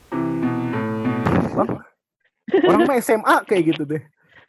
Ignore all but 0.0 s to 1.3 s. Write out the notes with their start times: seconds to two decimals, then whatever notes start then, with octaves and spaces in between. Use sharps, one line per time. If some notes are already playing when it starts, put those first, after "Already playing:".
0.12 C3 E3
0.43 B2
0.73 A2
1.05 B2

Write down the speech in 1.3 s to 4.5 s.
Bang. Orang mah SMA kayak gitu deh.